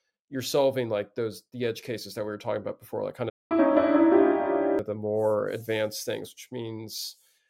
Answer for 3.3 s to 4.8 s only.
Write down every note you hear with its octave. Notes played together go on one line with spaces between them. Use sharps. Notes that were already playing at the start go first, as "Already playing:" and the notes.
E4
C#4 D#4
D4 E4
D4 E4
F4 G4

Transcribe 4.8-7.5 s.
of the more advanced things, which means